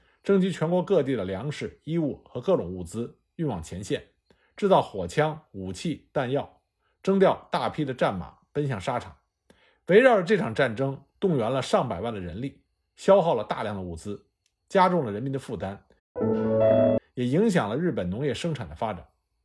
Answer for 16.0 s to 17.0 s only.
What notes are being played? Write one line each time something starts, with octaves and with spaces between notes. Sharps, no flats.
B4
A2 A4
C#5
E5
G#3 B3 D#5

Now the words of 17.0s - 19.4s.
也影响了日本农业生产的发展。